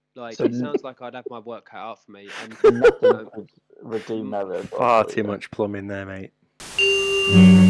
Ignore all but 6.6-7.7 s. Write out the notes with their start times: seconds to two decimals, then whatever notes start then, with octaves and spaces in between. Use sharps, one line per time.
6.79 G4 F7
7.27 G2 F#3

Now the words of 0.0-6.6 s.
Like So it n- sounds like I'd have my work cut out for me. And Nothing um, could redeem Mario's world. Far for too you. much plumbing there, mate.